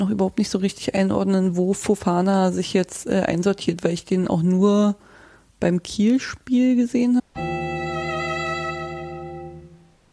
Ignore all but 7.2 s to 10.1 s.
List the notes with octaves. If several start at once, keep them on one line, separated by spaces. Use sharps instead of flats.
D#2 E3 F4 C5 E5 G5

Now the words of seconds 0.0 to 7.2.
noch überhaupt nicht so richtig einordnen, wo Fofana sich jetzt äh, einsortiert, weil ich den auch nur beim Kiel-Spiel gesehen